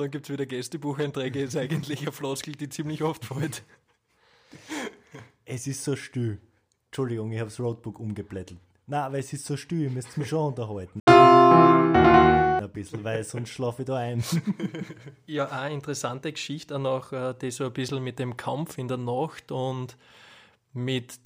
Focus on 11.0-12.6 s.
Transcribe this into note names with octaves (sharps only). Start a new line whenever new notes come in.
C3 F4
E3
D#2 F#4
F4
F#4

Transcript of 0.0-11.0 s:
dann gibt's wieder Gästebucheinträge, ist eigentlich eine Floskel, die ziemlich oft fällt. Es ist so still. Entschuldigung, ich habe das Roadbook umgeblättert. Na, aber es ist so still, ihr müsst mich schon unterhalten